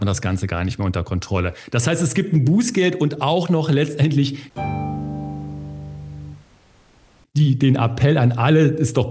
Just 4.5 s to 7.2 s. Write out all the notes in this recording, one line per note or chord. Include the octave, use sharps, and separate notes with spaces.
D2 G2 G5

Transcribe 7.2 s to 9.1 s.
die, den Appell an alle, es doch